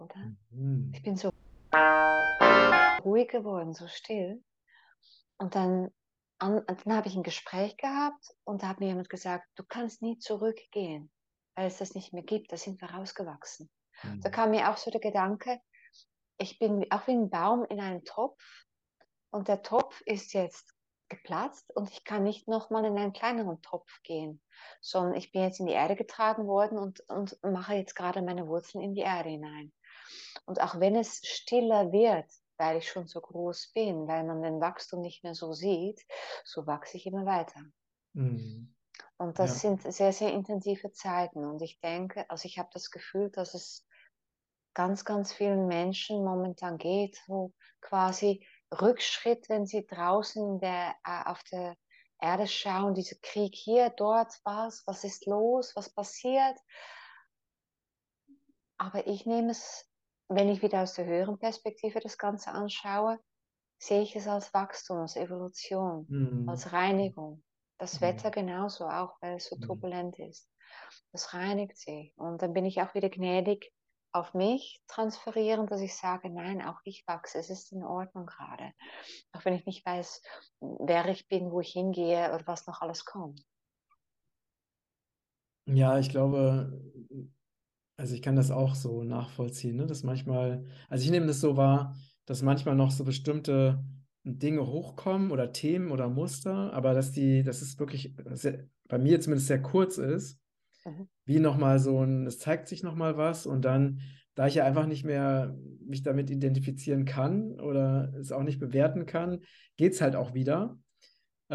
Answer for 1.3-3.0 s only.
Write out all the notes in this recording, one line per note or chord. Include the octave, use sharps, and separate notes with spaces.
D#3 G5
A#1 G3 A4 C5 D5 F6
F4 F#5 G#5 C6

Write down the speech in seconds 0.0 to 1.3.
oder? Mhm. Ich bin so